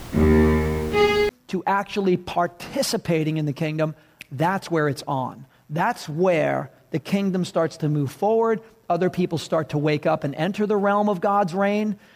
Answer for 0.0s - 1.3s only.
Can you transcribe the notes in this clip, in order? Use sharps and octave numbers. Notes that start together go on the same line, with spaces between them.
D#2
G#4